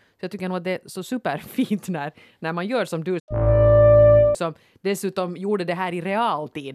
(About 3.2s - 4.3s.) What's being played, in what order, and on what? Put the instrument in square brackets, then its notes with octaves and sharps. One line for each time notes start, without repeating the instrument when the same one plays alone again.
[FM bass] A1 [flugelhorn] D5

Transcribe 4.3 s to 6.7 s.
som dessutom gjorde det här i realtid.